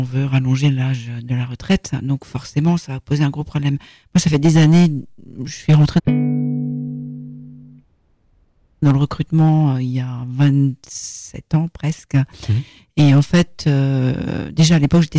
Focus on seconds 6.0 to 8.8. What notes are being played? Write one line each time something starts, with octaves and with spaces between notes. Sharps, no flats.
D3 B3